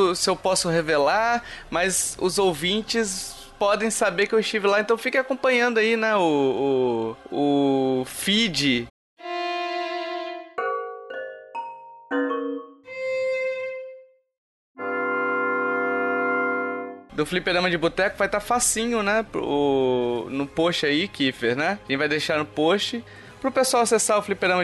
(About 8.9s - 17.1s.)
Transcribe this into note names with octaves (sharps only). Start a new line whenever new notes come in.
E4 F4
G#4 A#4 C5 F#5
C5 D#5
A#5
C#4 E4 B4 D#5 C6 D#6
A#4 C#6
C5
G2 C4 F4